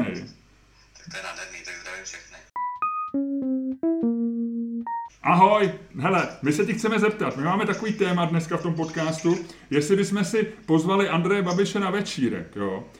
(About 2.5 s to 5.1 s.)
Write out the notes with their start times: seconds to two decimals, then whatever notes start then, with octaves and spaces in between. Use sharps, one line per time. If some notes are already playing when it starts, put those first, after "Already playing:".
2.56 B5
2.82 D#6
3.14 C#4
3.42 C4
3.83 E4
4.03 A#3
4.87 A#5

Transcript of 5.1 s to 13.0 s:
Ahoj, hele, my se ti chceme zeptat, my máme takový téma dneska v tom podcastu, jestli bychom si pozvali Andreje Babiše na večírek, jo.